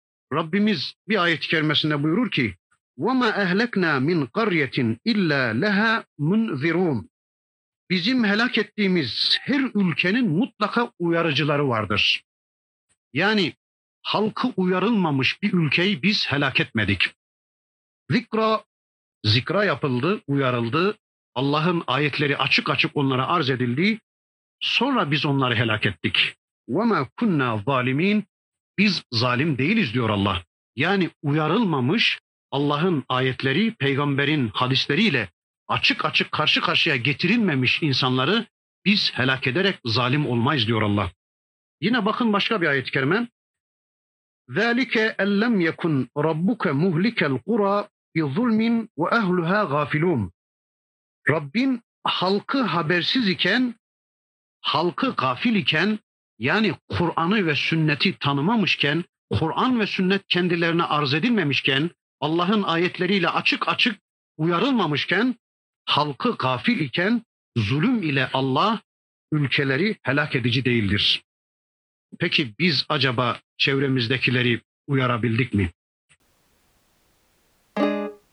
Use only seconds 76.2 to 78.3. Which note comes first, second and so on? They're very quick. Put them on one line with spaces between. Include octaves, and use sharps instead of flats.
G#3 D4 G#4